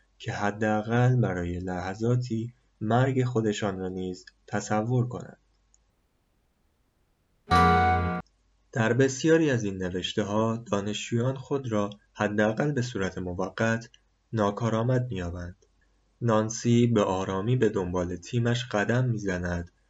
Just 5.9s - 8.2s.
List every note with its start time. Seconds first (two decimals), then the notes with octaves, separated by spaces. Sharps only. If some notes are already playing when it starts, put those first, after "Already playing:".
7.51 F2 F3 G#3 A#3 B4 F#5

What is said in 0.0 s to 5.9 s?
که حداقل برای لحظاتی مرگ خودشان را نیز تصور کنند